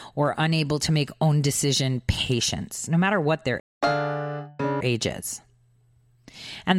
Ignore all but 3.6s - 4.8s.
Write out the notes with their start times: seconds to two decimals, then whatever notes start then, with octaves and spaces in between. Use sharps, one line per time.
3.83 D3 D4 G#4 F5
4.59 C#3 D4